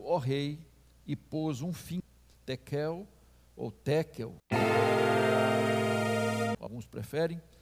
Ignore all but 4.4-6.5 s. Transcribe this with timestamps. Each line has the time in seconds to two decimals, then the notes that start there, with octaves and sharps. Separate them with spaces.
4.52 A2 C3 F4 A4 A#4 D#5 F5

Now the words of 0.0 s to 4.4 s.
ó rei, e pôs um fim. Tekel, ou Tekel,